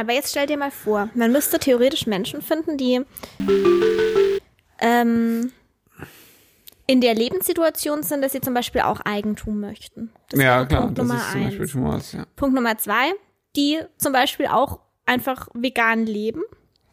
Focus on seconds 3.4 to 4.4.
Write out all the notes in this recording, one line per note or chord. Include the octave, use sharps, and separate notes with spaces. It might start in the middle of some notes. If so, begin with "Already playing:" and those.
Already playing: G3 C#4
G4
F4
A4
A4
G4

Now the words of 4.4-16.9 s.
ähm, in der Lebenssituation sind, dass sie zum Beispiel auch Eigentum möchten. Das ja, klar, Punkt das Nummer ist zum eins. Beispiel schon was, ja. Punkt Nummer zwei, die zum Beispiel auch einfach vegan leben.